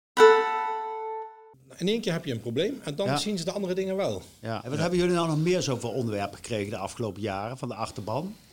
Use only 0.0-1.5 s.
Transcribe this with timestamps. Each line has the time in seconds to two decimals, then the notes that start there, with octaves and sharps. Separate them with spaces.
0.17 A4 F#5 B5